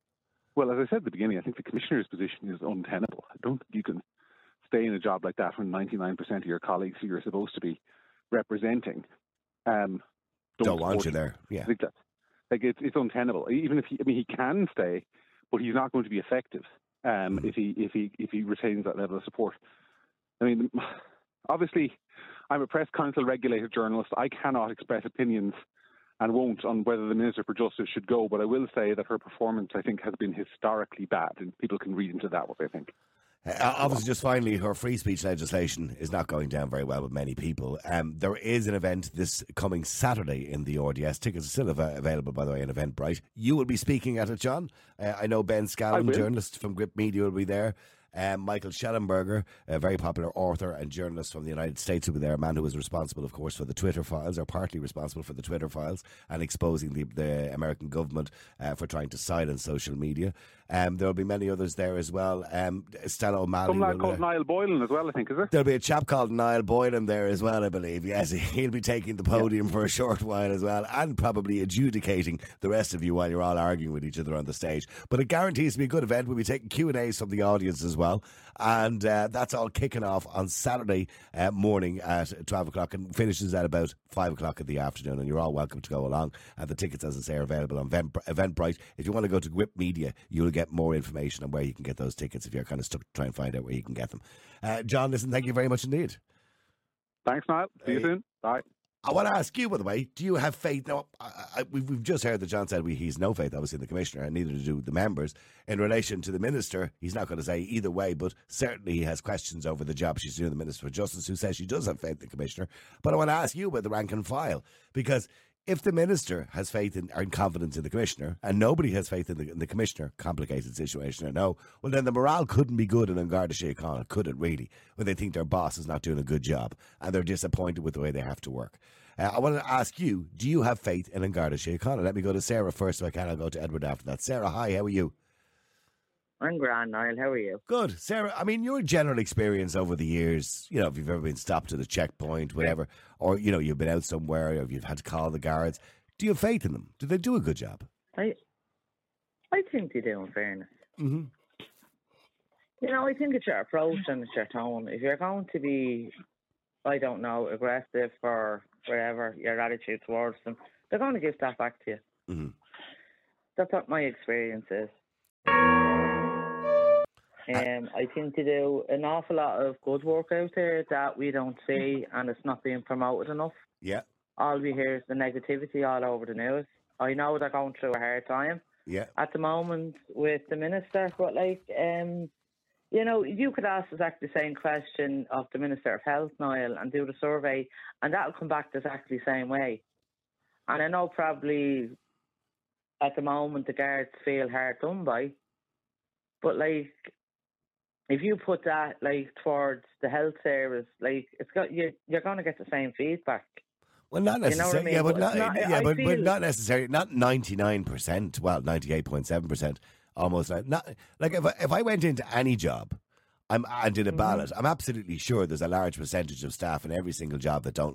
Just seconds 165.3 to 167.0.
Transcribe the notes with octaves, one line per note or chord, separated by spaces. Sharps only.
E2 A#4 C#5
D5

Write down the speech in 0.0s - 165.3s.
Well, as I said at the beginning, I think the commissioner's position is untenable. I don't think you can stay in a job like that when 99% of your colleagues who you're supposed to be representing um, don't, don't want you there. Yeah, think that's like it's it's untenable. Even if he, I mean, he can stay, but he's not going to be effective um, Mm-hmm. if he if he if he retains that level of support. I mean, obviously, I'm a press council regulated journalist. I cannot express opinions and won't on whether the Minister for Justice should go, but I will say that her performance, I think, has been historically bad, and people can read into that what they think. Uh, obviously, just finally, her free speech legislation is not going down very well with many people. Um, there is an event this coming Saturday in the RDS. Tickets are still av- available, by the way, in Eventbrite. You will be speaking at it, John. Uh, I know Ben Scallan, journalist from Gript Media, will be there. Um, Michael Shellenberger, a very popular author and journalist from the United States, will be there. A man who was responsible, of course, for the Twitter files, or partly responsible for the Twitter files, and exposing the, the American government uh, for trying to silence social media. Um, there will be many others there as well. Um, Stella O'Malley. Some lad will, uh, called Niall Boylan as well, I think, is there? There'll be a chap called Niall Boylan there as well, I believe. Yes, he'll be taking the podium for a short while as well, and probably adjudicating the rest of you while you're all arguing with each other on the stage. But it guarantees to be a good event. We'll be taking Q and A's from the audience as well, and uh, that's all kicking off on Saturday uh, morning at twelve o'clock and finishes at about five o'clock in the afternoon. And you're all welcome to go along. And the tickets, as I say, are available on Event- Eventbrite. If you want to go to Gript Media, you'll get more information on where you can get those tickets if you're kind of stuck to try and find out where you can get them. Uh, John, listen, thank you very much indeed. Thanks, Niall. See you soon. Bye. I want to ask you, by the way, do you have faith? Now, I, I, we've, we've just heard that John said we, he's no faith, obviously, in the commissioner, and neither do the members. In relation to the minister, he's not going to say either way, but certainly he has questions over the job she's doing, the Minister for Justice, who says she does have faith in the commissioner. But I want to ask you about the rank and file, because if the minister has faith in or confidence in the commissioner, and nobody has faith in the, in the commissioner, complicated situation, I know, well, then the morale couldn't be good in An Garda Síochána, could it really, when they think their boss is not doing a good job and they're disappointed with the way they have to work. Uh, I want to ask you, do you have faith in An Garda Síochána? Let me go to Sarah first, so I can. I'll go to Edward after that. Sarah, hi, how are you? I'm grand, Niall. How are you? Good. Sarah, I mean, your general experience over the years, you know, if you've ever been stopped at a checkpoint, whatever, or, you know, you've been out somewhere, or you've had to call the guards, do you have faith in them? Do they do a good job? I I think they do, in fairness. Mm-hmm. You know, I think it's your approach and it's your tone. If you're going to be, I don't know, aggressive or whatever, your attitude towards them, they're going to give that back to you. Mhm. That's what my experience is.